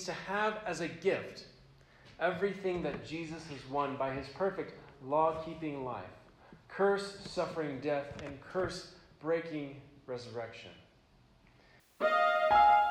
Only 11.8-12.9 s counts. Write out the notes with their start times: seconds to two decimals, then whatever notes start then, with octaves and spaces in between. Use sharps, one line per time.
12.00 D#5 F5
12.51 F5 G#5 E6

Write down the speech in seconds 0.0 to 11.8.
to have as a gift everything that Jesus has won by his perfect law keeping life, curse, suffering, death, and curse breaking resurrection.